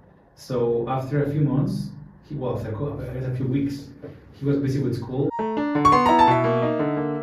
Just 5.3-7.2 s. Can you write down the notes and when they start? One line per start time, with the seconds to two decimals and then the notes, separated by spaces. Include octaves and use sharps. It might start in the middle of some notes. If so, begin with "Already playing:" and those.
Already playing: A#5
5.39 A3
5.57 D4
5.75 D3
5.85 C#6
5.92 B3 C6
6.06 E4 A#5
6.19 A5
6.28 B2 E5
6.44 A#3
6.62 D#4
6.79 D3
6.97 A#3